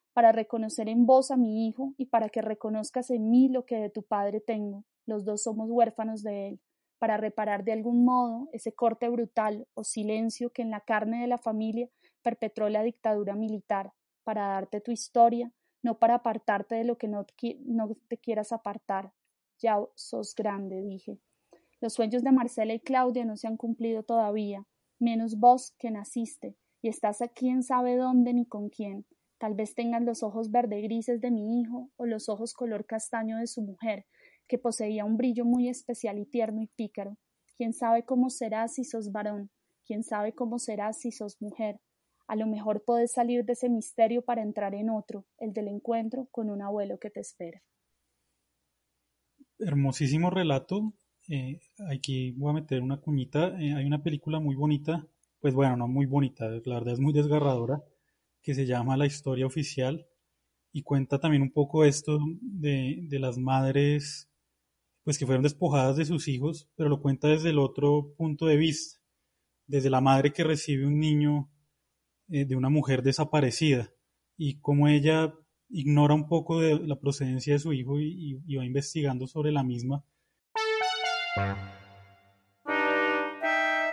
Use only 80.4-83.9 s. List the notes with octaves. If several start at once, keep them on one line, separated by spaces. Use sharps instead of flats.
A4
F#5
F5
G2
G2 D4 D#4
D#4 E5 G5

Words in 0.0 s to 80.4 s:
para reconocer en vos a mi hijo y para que reconozcas en mí lo que de tu padre tengo. Los dos somos huérfanos de él, para reparar de algún modo ese corte brutal o silencio que en la carne de la familia perpetró la dictadura militar, para darte tu historia, no para apartarte de lo que no no te quieras apartar. Ya sos grande, dije. Los sueños de Marcela y Claudia no se han cumplido todavía, menos vos que naciste, y estás a quién sabe dónde ni con quién. Tal vez tengas los ojos verde grises de mi hijo o los ojos color castaño de su mujer, que poseía un brillo muy especial y tierno y pícaro. Quién sabe cómo serás si sos varón, quién sabe cómo serás si sos mujer. A lo mejor puedes salir de ese misterio para entrar en otro, el del encuentro con un abuelo que te espera. Hermosísimo relato. Eh, aquí voy a meter una cuñita. Eh, hay una película muy bonita pues bueno, no muy bonita, la verdad es muy desgarradora, que se llama La historia oficial y cuenta también un poco esto de, de las madres pues que fueron despojadas de sus hijos, pero lo cuenta desde el otro punto de vista, desde la madre que recibe un niño eh, de una mujer desaparecida y cómo ella ignora un poco de la procedencia de su hijo y, va investigando sobre la misma.